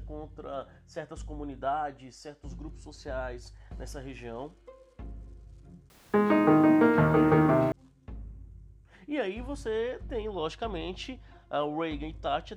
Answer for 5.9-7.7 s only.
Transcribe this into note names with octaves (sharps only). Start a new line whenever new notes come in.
G#3
D#4
D#3
D#4
A#3
D#2
D#3
D#3
C3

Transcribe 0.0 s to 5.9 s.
contra certas comunidades, certos grupos sociais nessa região.